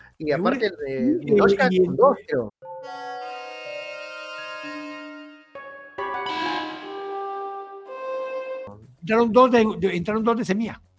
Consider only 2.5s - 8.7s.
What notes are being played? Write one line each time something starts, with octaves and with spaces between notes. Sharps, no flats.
C5 A5
C#4 B4 F#5
D#4 C5 F6
D5
G#6
D4 A#6
C#5
G4 C#5 B5
F#5
D#4 B5
F4 G#5
G4
C5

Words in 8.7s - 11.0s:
Entraron dos de, entraron dos de Semilla.